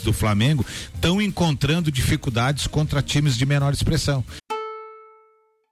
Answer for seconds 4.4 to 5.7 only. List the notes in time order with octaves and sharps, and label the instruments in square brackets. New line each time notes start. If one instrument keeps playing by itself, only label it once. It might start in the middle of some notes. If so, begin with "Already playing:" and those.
[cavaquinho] A4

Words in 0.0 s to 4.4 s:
do Flamengo, estão encontrando dificuldades contra times de menor expressão,